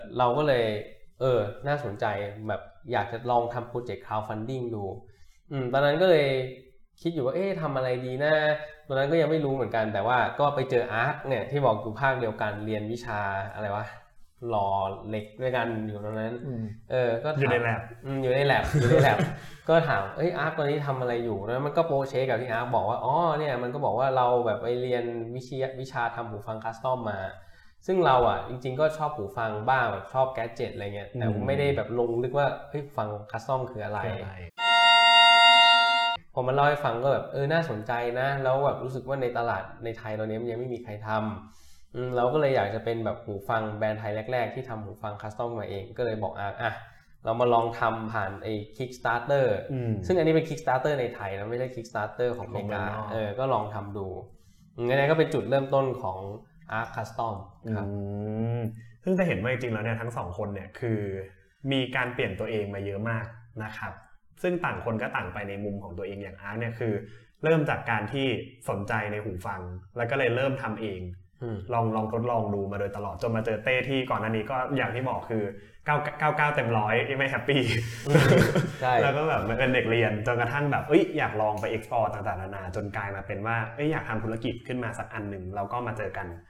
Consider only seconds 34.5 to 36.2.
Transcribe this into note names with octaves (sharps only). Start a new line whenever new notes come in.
F5 A#5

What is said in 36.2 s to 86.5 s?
พอมันเล่าให้ฟังก็แบบเออน่าสนใจนะ แล้วแบบรู้สึกว่าในตลาดในไทยตอนนี้มันยังไม่มีใครทำอืมเราก็เลยอยากจะเป็นแบบหูฟังแบรนด์ไทยแรก ๆ ที่ทำหูฟัง custom มาเองก็เลยบอกอาร์คอะ เรามาลองทำผ่านไอ้ Kickstarter อืมซึ่งอันนี้เป็น Kickstarter ในไทยนะไม่ใช่ Kickstarter ของอเมริกาของเมืองนอกเออก็ลองทำดู อืมอันนี้ก็เป็นจุดเริ่มต้นของ Arc Custom ครับอืมซึ่งจะเห็นว่าจริงๆแล้วเนี่ยทั้งสองคนเนี่ยคือมีการเปลี่ยนตัวเองมาเยอะมากนะครับซึ่งต่างคนก็ต่างไปในมุมของตัวเองอย่างอาร์คเนี่ยคือเริ่มจากการที่สนใจในหูฟังแล้วก็เลยเริ่มทำเองอืมลองลองทดลองดูมาโดยตลอดจนมาเจอเต้ที่ก่อนหน้านี้ก็อย่างที่บอกคือ9 99เต็มร้อยไม่ happy ใช่แล้วก็แบบเป็นเด็กเรียนจนกระทั่งแบบเอ้ยอยากลองไป explore ต่างๆนานาจนกลายมาเป็นว่าเอ้ยอยากทำธุรกิจขึ้นมาสักอันหนึ่งแล้วก็มาเจอกัน